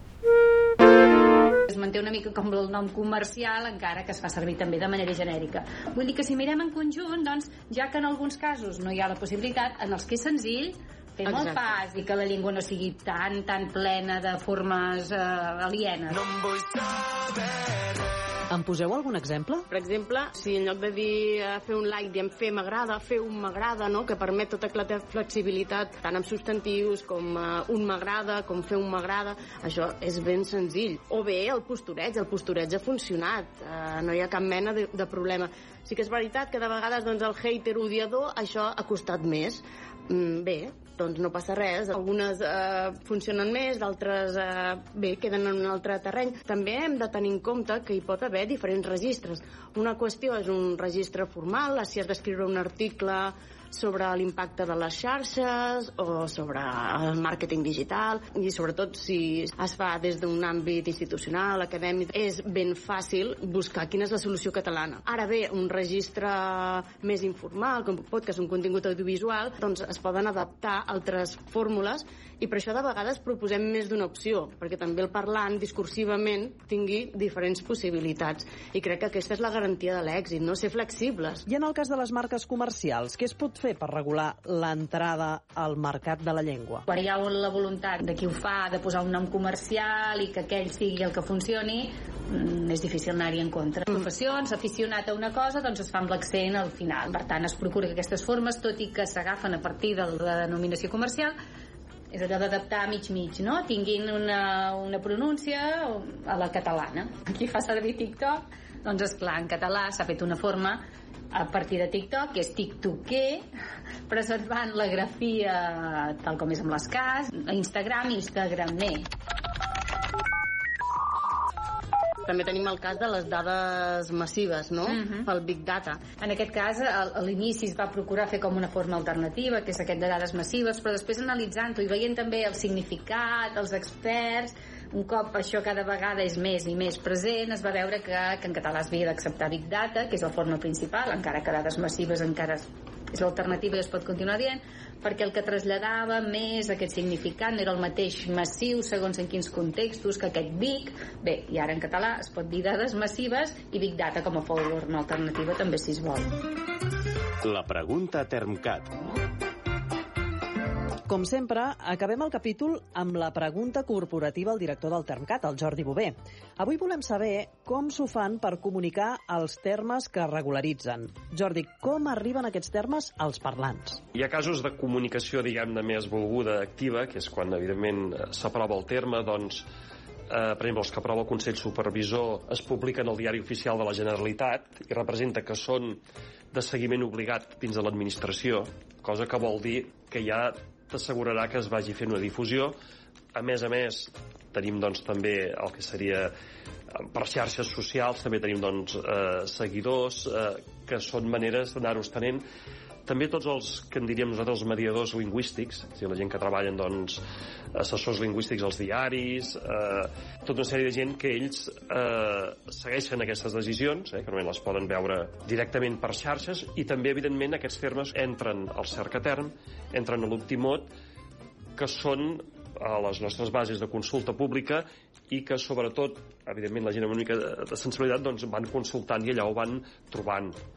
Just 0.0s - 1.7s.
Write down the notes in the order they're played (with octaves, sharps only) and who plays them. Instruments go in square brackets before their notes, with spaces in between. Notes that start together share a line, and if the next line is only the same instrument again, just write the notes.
[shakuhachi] A#4
[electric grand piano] A#3 F4 A4 [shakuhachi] C5
[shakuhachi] D#4
B4